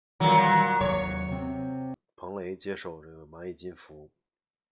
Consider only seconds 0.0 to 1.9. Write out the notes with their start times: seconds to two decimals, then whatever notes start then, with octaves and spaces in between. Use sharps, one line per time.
0.20 A#2 D#3 E3 F#3 G3
0.81 D#2 C3 F#3 C#5
1.28 C3 C4